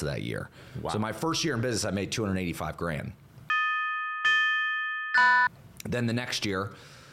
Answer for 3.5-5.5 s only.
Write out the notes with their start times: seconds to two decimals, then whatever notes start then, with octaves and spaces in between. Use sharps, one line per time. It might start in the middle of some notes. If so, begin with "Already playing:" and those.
Already playing: D#6 A6 D#7 G7
4.25 D#6 A6 D#7 G7
5.14 B5 F#6 A6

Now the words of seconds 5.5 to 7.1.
Then the next year,